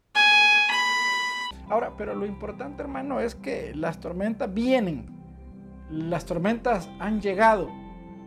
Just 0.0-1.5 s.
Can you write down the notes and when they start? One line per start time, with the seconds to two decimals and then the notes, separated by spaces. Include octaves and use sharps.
0.16 G#5
0.71 B5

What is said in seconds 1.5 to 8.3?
Ahora, pero lo importante, hermano, es que las tormentas vienen. Las tormentas han llegado.